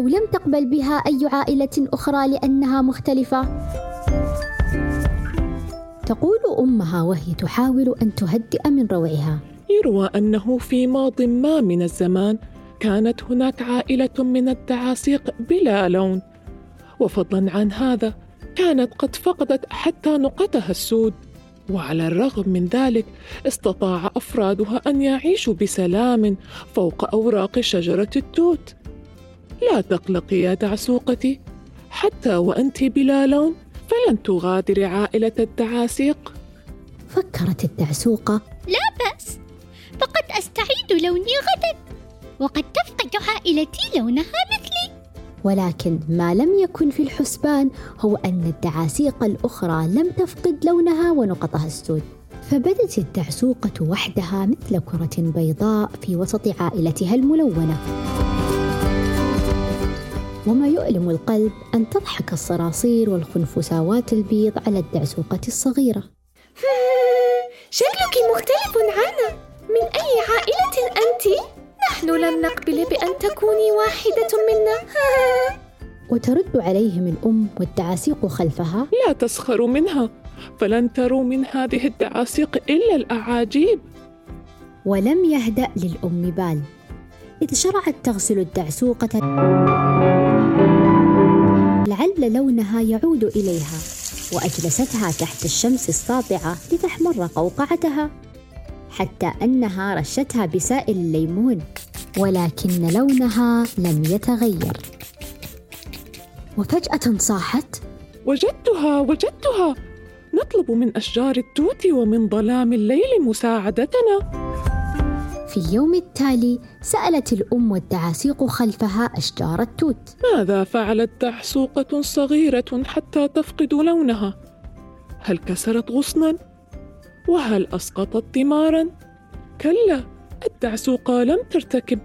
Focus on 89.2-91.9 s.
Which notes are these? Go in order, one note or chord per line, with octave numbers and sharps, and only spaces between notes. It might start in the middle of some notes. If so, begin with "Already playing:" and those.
Already playing: C#3 D6
F#3 C#4 E6
C#3 D6
F#3 C#4
A2
E3 G3 D4
A2 B5
E3 G3 D4
G2